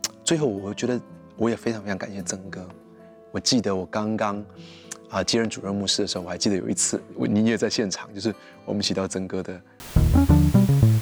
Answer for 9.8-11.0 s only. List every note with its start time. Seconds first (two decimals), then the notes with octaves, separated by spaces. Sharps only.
9.96 F1 A#1 D#2
10.13 E2 C4 C#4
10.29 D#2 D3 F3 D4
10.54 B2 G3
10.69 C#3
10.82 A2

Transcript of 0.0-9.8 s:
最后，我觉得我也非常非常感谢曾哥。我记得我刚刚啊接任主任牧师的时候，我还记得有一次，我你也在现场，就是我们一起到曾哥的